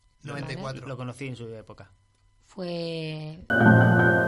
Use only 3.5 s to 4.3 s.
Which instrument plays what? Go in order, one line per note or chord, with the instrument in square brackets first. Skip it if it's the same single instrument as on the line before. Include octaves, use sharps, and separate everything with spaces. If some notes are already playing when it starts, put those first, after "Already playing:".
Already playing: [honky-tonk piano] A#2 F#6 G6
A#2 G6
F3
F#6
G6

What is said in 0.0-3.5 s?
94. Lo conocí en su época. Fue